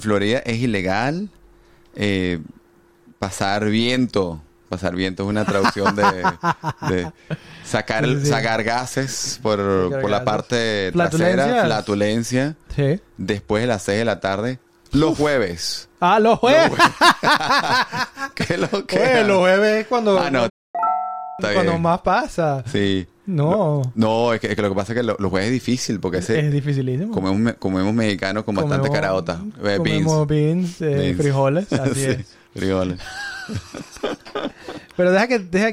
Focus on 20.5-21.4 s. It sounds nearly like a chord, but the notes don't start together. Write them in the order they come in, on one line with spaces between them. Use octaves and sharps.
F5 A5 E6 F#5